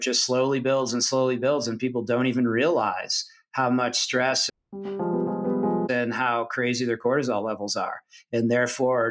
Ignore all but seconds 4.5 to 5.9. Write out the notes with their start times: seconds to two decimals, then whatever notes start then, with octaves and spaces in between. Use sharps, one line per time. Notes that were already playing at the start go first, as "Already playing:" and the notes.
4.72 G3
4.85 G3
4.99 F3 G#3
5.13 G3 B3
5.26 F3 G#3
5.44 G3 B3
5.63 F3 G#3